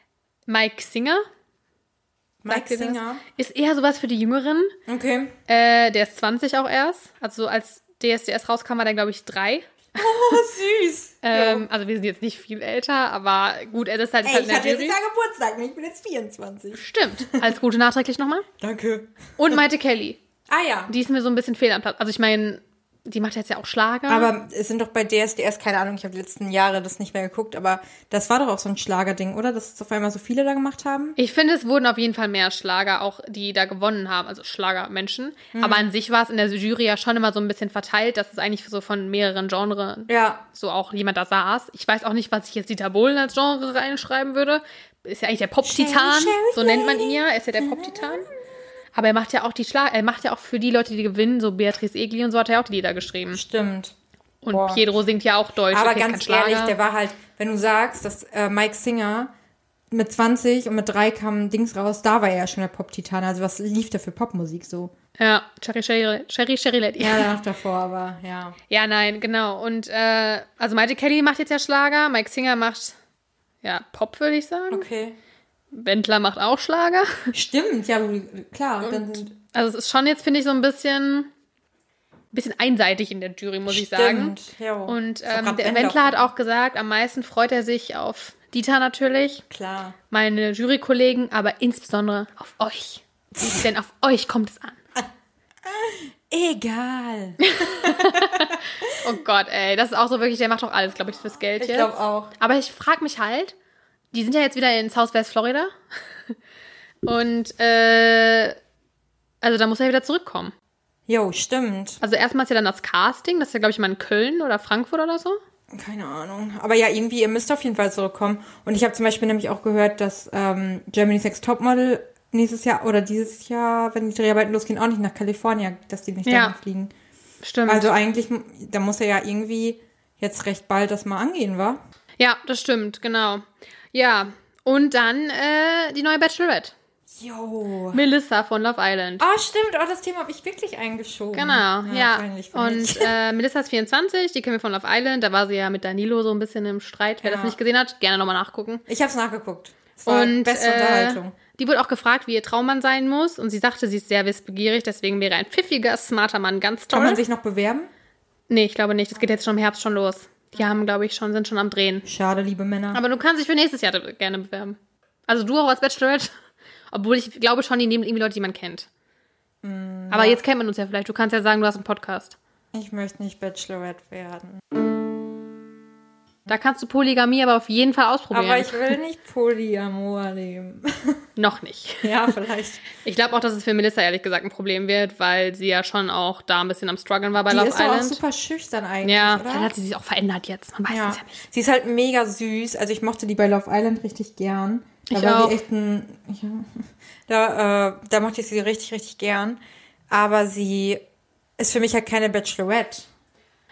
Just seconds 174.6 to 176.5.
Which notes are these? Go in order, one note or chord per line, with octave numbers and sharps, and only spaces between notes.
D3 A3